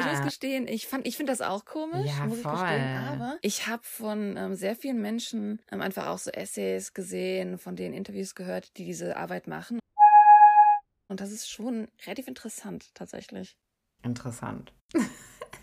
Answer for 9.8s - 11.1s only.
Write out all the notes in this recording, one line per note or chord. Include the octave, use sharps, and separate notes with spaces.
G#5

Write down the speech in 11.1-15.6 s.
Und das ist schon relativ interessant, tatsächlich. Interessant.